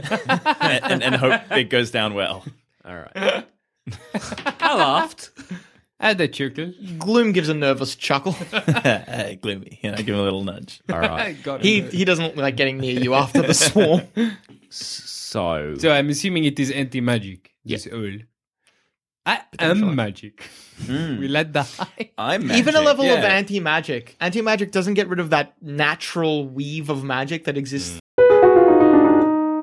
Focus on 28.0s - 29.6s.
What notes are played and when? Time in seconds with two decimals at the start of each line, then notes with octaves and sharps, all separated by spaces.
28.18 B4
28.30 G#4
28.42 F#4
28.56 F4
28.68 D#4
28.80 D#4
28.93 D4
29.04 D#4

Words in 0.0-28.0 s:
and, and, and hope it goes down well. All right. I laughed. Add that chuckle. Gloom gives a nervous chuckle. Gloomy, and I give him a little nudge. All right. He he doesn't like getting near you after the swarm. So, So I'm assuming it is anti magic. Yes, all. I am magic. Hmm. We let die. I'm Even a magic, level of anti magic. Anti magic doesn't get rid of that natural weave of magic that exists hmm.